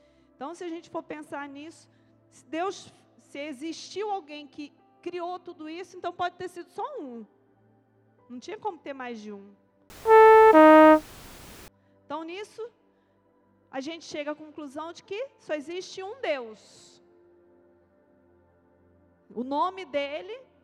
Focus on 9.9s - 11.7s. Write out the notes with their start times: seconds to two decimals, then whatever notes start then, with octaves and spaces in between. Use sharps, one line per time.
10.08 A4
10.53 D#4